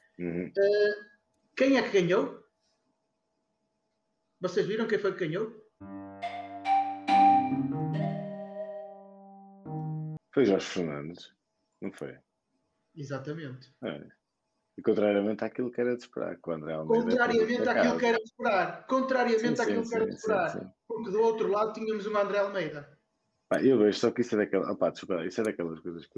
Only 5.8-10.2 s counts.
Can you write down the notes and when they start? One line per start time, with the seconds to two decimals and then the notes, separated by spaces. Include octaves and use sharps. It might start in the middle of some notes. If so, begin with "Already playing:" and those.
Already playing: G2
6.22 F5
6.65 G5
7.08 G2 G5
7.29 C3
7.51 C#3
7.72 D#3
7.93 G3 D#5
8.01 F5
8.08 D#5
9.65 D#3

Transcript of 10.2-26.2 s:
Foi Jorge Fernandes, não foi? Exatamente. É. E contrariamente àquilo que era de esperar, que o André Almeida Contrariamente àquilo que era de esperar. Contrariamente Sim, àquilo sim, que era de esperar. sim. Porque do outro lado tínhamos um André Almeida. Pá, eu vejo, só que isso é daquelas, opá, desculpa, isso é daquelas coisas que